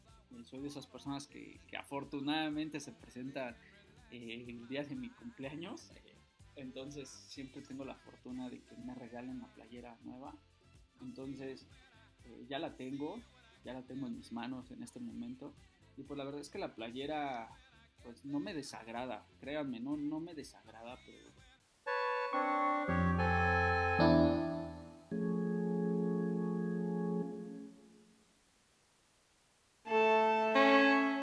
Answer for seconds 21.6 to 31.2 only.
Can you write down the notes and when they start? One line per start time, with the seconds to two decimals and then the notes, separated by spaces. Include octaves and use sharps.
21.87 B4 C#5 A5
22.33 C4 D4 C#6
22.88 F2 G4 C#5
23.18 C4 A4 G#5
23.99 E2 D4 E4
25.12 F3 A3 C#4 G#4
29.88 A3 A4 A5
30.55 C#4 E5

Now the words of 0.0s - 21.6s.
Eh, soy de esas personas que, afortunadamente se presentan eh, el día de mi cumpleaños. entonces siempre tengo la fortuna de que me regalen una playera nueva. Entonces ya la tengo, ya la tengo en mis manos en este momento. Y pues la verdad es que la playera pues no me desagrada, créanme, no, no me desagrada, pero